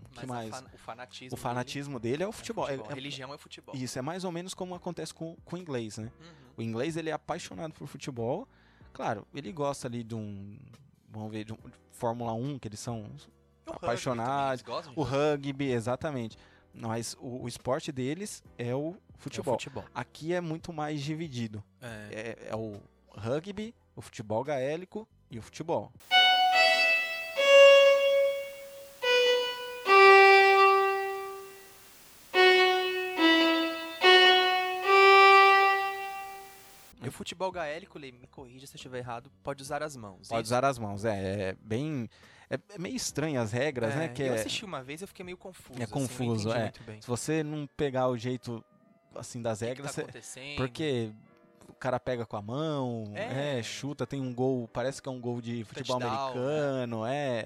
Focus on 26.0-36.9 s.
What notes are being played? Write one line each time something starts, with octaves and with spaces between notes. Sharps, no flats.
F#5
E5
C#5
B4
G4
F#4
E4
F#4
G4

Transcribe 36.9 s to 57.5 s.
E o futebol gaélico, Lê, me corrija se eu estiver errado, pode usar as mãos. Pode isso? usar as mãos, é, é bem... É, é meio estranho as regras, É, né? Que eu é, assisti uma vez eu fiquei meio confuso. É assim, confuso, é. muito bem. se você não pegar o jeito, assim, das O que que regras... tá você- acontecendo? Porque o cara pega com a mão, É. é, chuta, tem um gol, parece que é um gol de futebol Touchdown, americano, é,